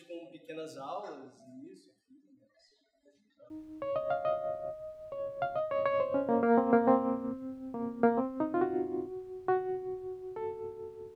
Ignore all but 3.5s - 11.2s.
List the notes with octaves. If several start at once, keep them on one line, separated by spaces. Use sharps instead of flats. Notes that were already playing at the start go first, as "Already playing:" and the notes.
Already playing: D#4
C#5
D#5
F5
D#5
C#5
F5
D#5
C#5
C#5
C5
C#4
A#3
A#3
C4
A#3
C4
A#3
A#3
C4
D#4
F4
F#4
F#4
A4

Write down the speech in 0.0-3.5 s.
com pequenas aulas e isso. né?